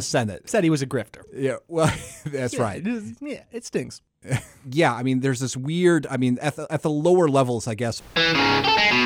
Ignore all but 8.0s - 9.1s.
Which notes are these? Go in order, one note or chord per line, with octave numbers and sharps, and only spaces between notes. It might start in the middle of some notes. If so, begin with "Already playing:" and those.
E3
G#2 C#3
G4 A4
G#3
B2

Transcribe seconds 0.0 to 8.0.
Senate. Said he was a grifter. Yeah, well, that's right. It is- yeah, it stings. Yeah, I mean, there's this weird. I mean, at the, at the lower levels, I guess,